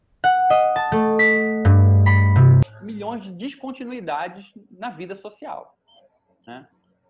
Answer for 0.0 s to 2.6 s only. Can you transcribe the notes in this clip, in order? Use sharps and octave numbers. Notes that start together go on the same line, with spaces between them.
F#5
D#5
A5
A3
B6
G2
B5
C3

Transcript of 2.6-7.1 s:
milhões de descontinuidades na vida social. Né?